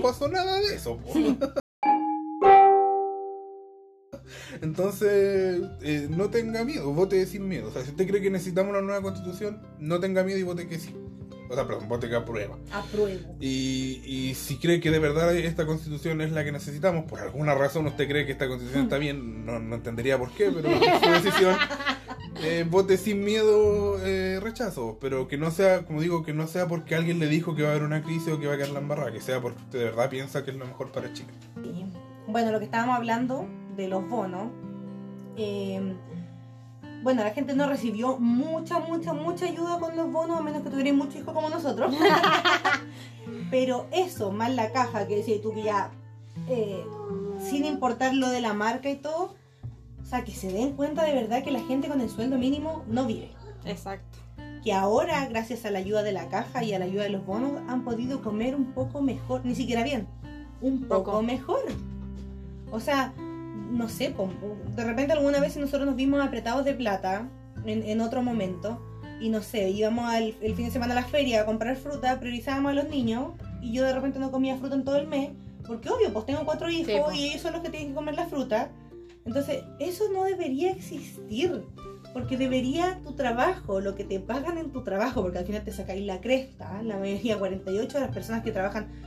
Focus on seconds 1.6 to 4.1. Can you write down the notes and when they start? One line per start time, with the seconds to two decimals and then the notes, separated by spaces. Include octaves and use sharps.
1.83 D#4 G#5
2.42 G4 B4 G5 D6 E6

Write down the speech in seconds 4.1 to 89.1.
Entonces, eh, no tenga miedo, vote sin miedo. O sea, si usted cree que necesitamos una nueva constitución, no tenga miedo y vote que sí. O sea, perdón, vote que aprueba. Apruebo. Y, y si cree que de verdad esta constitución es la que necesitamos, por alguna razón usted cree que esta constitución está bien, no, no entendería por qué, pero es su decisión. Eh, vote sin miedo, eh, rechazo, pero que no sea, como digo, que no sea porque alguien le dijo que va a haber una crisis o que va a quedar la embarrada, que sea porque usted de verdad piensa que es lo mejor para Chile. Sí. Bueno, lo que estábamos hablando de los bonos. eh, bueno, la gente no recibió mucha, mucha, mucha ayuda con los bonos, a menos que tuvieran muchos hijos como nosotros. Pero eso, más la caja que decía tú que ya eh, sin importar lo de la marca y todo. O sea, que se den cuenta de verdad que la gente con el sueldo mínimo no vive. Exacto. Que ahora, gracias a la ayuda de la caja y a la ayuda de los bonos, han podido comer un poco mejor, ni siquiera bien, un poco, Poco. mejor. O sea, no sé, de repente alguna vez nosotros nos vimos apretados de plata en, en otro momento y no sé, íbamos al, el fin de semana a la feria a comprar fruta, priorizábamos a los niños y yo de repente no comía fruta en todo el mes, porque obvio, pues tengo cuatro hijos Sí, y ellos son los que tienen que comer la fruta. Entonces, eso no debería existir. Porque debería tu trabajo, lo que te pagan en tu trabajo, porque al final te sacáis la cresta, la mayoría, 48 de las personas que trabajan